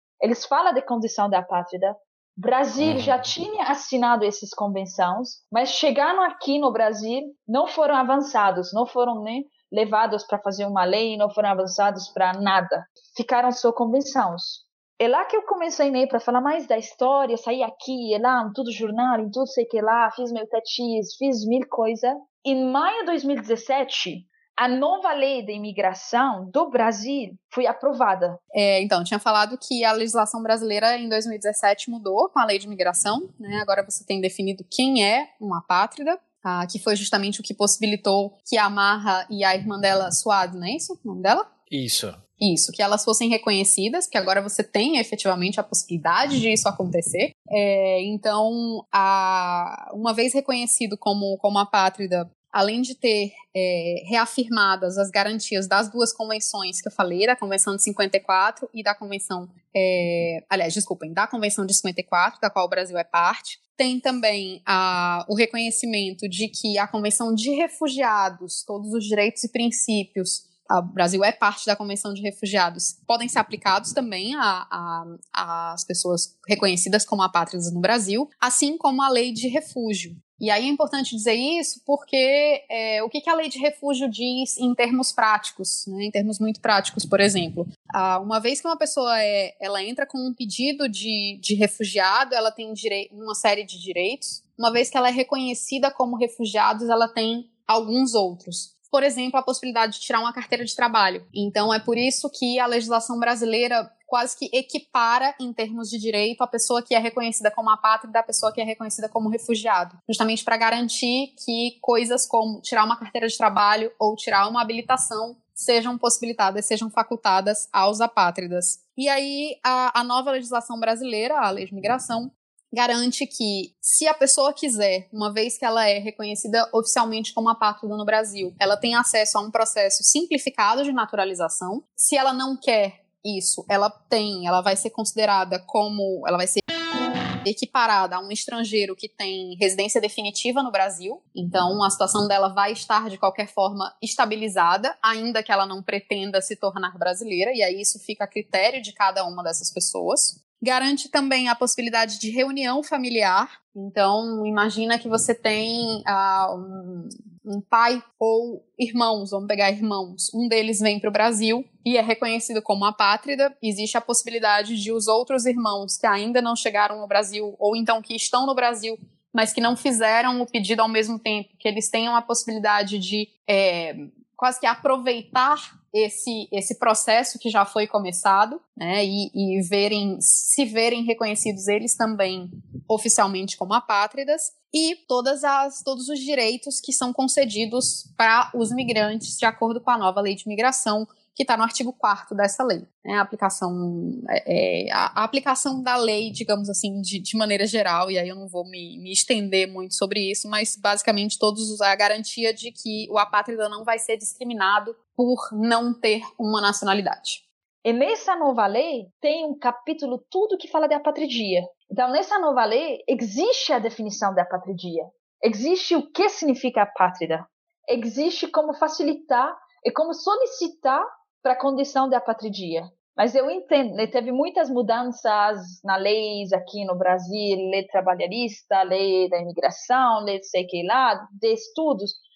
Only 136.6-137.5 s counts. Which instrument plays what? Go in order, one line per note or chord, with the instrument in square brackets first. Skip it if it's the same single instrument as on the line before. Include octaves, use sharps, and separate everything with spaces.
[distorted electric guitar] E4 E5
[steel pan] B3 C4 A5
[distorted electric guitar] F#2 A#2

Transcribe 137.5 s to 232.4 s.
equiparada a um estrangeiro que tem residência definitiva no Brasil. Então, a situação dela vai estar de qualquer forma estabilizada, ainda que ela não pretenda se tornar brasileira, e aí isso fica a critério de cada uma dessas pessoas. Garante também a possibilidade de reunião familiar. Então, imagina que você tem uh, um, um, pai ou irmãos, vamos pegar irmãos. Um deles vem para o Brasil e é reconhecido como apátrida. Existe a possibilidade de os outros irmãos que ainda não chegaram no Brasil ou então que estão no Brasil mas que não fizeram o pedido ao mesmo tempo, que eles tenham a possibilidade de é, quase que aproveitar esse, esse processo que já foi começado, né, e, e verem, se verem reconhecidos eles também oficialmente como apátridas, e todas as, todos os direitos que são concedidos para os migrantes de acordo com a nova lei de migração, que está no artigo 4 dessa lei. Né, a, aplicação, é, é, a, aplicação da lei, digamos assim, de, de, maneira geral, e aí eu não vou me, me estender muito sobre isso, mas basicamente todos a garantia de que o apátrida não vai ser discriminado por não ter uma nacionalidade. E nessa nova lei tem um capítulo tudo que fala de apatridia. Então, nessa nova lei existe a definição de apatridia. Existe o que significa apátrida. Existe como facilitar e como solicitar para a condição de apatridia. Mas eu entendo, né, teve muitas mudanças na leis aqui no Brasil, lei trabalhista, lei da imigração, lei sei que lá, de estudos,